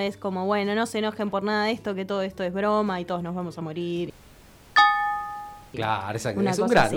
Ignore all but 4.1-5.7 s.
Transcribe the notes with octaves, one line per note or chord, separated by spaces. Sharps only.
G#5 D#6 A6